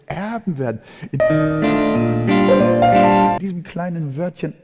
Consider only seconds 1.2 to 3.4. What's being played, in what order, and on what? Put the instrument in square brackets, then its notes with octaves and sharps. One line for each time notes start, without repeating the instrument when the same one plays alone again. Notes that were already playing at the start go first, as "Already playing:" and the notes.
Already playing: [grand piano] D5 D#5
[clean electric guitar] D#3
A3 D4 F4
A#2
G3 D4 F4
[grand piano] C5
[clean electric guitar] A#2 [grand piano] D5
[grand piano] F5
[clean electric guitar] G3 D4 F4
[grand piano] A5